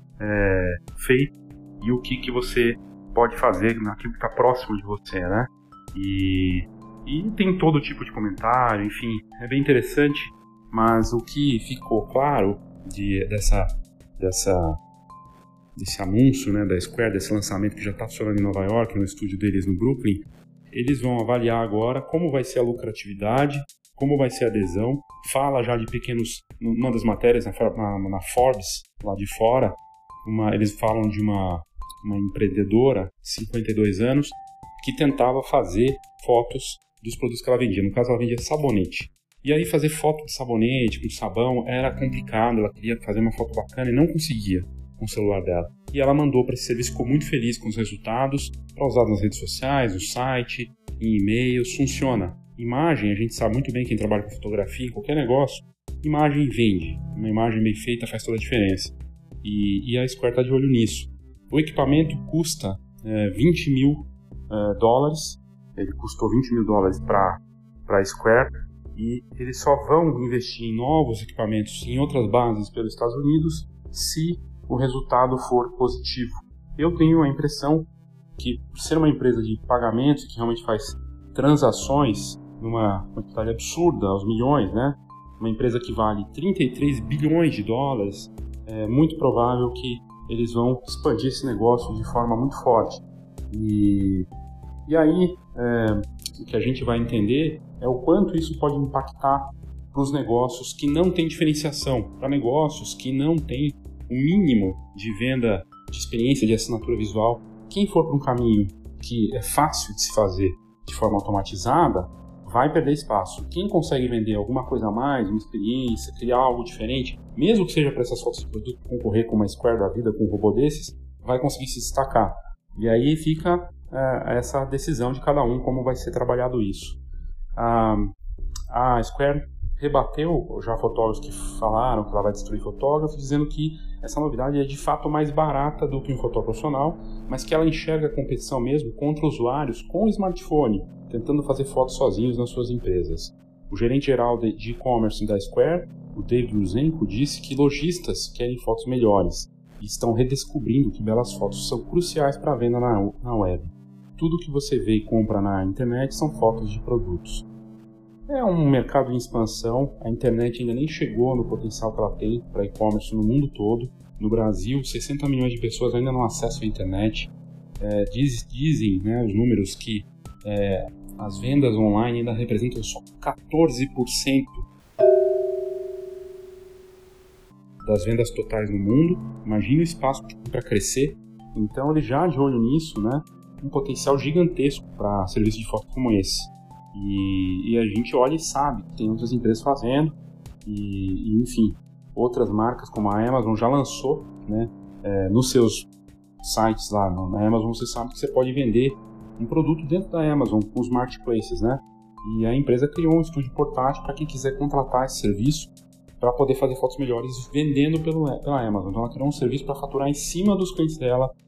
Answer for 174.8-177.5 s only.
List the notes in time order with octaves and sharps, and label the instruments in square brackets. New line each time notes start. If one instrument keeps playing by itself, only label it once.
[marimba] F#4 G4 D#5 E5